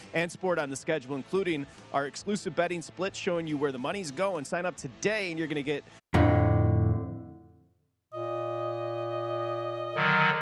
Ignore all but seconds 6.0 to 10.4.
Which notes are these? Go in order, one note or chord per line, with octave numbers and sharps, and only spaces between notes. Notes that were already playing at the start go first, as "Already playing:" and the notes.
F2 A2 D3
A#2 D#5
D3 D#3 F#3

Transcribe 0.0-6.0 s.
and sport on the schedule, including our exclusive betting split showing you where the money's going. Sign up today and you're going to get